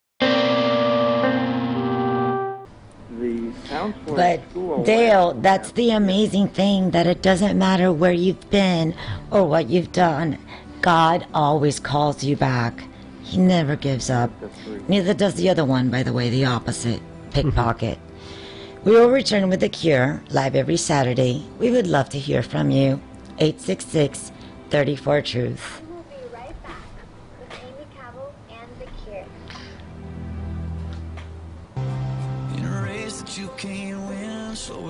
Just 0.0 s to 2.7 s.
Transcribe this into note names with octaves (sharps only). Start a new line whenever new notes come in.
B2 A#3 C4 D5
C4
G4